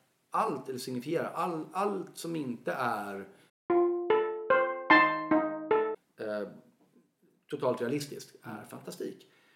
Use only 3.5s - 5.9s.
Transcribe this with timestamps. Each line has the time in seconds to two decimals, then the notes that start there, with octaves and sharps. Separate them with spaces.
3.70 F4
4.10 A4
4.50 C5
4.90 D#4 A5 C6
5.31 D#4
5.71 A4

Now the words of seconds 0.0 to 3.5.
allt, eller signifierar all, allt som inte är